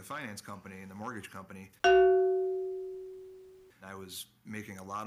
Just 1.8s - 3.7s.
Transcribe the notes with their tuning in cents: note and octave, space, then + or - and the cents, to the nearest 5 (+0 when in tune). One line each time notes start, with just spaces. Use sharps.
F#4 +25 F5 +0